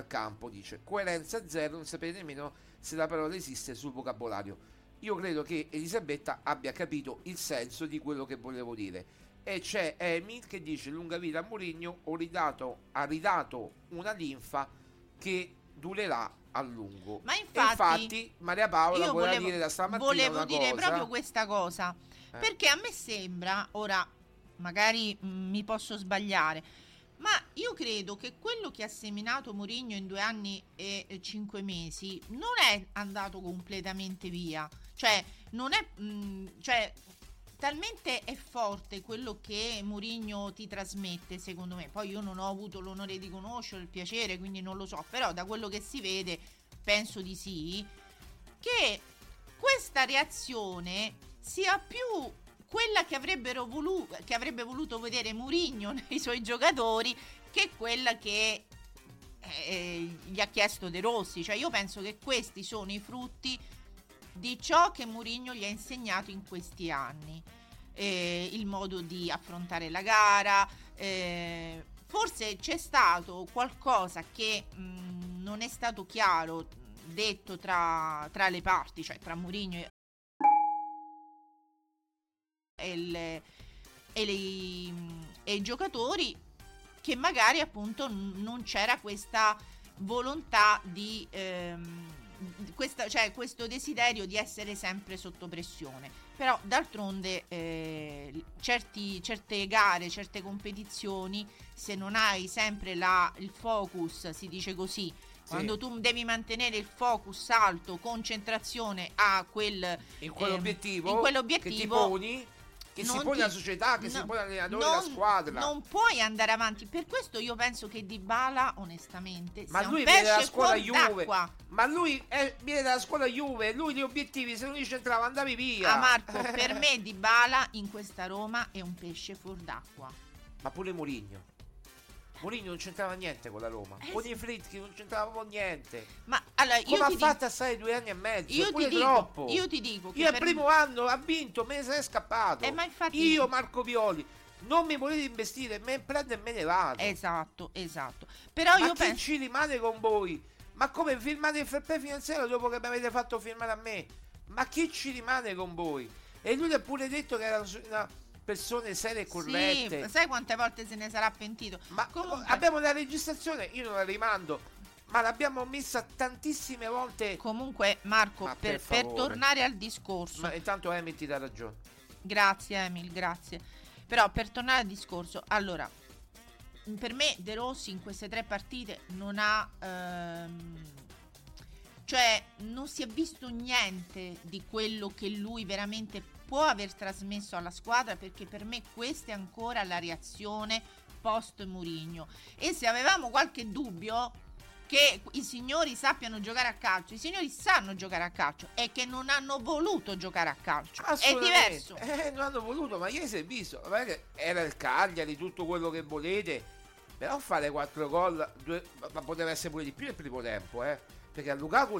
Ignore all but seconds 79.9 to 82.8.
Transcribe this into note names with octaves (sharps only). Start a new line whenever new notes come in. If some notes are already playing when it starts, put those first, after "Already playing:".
D#4 G#5